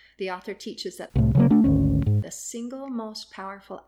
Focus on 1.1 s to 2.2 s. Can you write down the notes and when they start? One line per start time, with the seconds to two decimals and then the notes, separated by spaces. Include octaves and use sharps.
1.16 C2 A2
1.35 C#3 F#3 A#3
1.50 A3 D4
1.64 G#1 D2 C#4
2.06 G#2